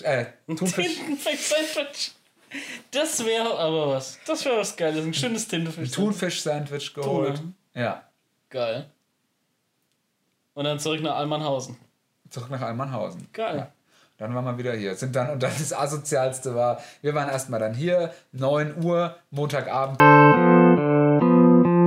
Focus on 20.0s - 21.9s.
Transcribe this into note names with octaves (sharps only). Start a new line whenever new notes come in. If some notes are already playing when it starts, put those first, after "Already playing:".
Already playing: D3 A4 C5
F3 B3
D3
F3 B3
F3